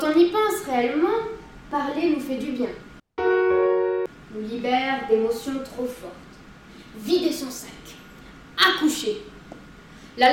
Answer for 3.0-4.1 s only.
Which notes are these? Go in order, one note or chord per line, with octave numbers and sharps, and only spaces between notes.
F#4 A#4
A#4 C#5